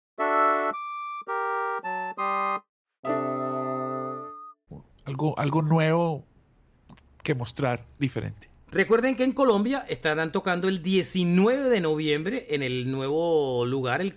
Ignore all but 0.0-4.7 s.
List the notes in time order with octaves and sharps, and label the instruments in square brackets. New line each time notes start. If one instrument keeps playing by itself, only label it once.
[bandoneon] D4 F#4 A4 E5
D6
G4 A#4
F#3 A5
G3 G4 C6 D#6
[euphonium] C3 [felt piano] D4 A4 E5 [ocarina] D#6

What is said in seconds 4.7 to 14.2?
algo, algo nuevo que mostrar diferente. Recuerden que en Colombia estarán tocando el 19 de noviembre en el nuevo lugar, el